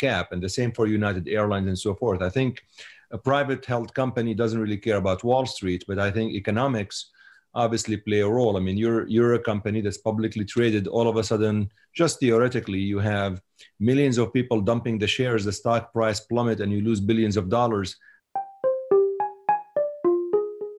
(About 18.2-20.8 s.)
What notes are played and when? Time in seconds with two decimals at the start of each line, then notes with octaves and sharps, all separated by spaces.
18.35 G5
18.64 C5
18.91 G4
19.20 G#5
19.49 G#5
19.76 D5
20.05 F4
20.33 G#4
20.61 G#4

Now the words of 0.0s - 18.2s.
cap. And the same for United Airlines and so forth. I think a private health company doesn't really care about Wall Street, but I think economics obviously play a role. I mean, you're you're a company that's publicly traded. All of a sudden, just theoretically, you have millions of people dumping the shares, the stock price plummet, and you lose billions of dollars.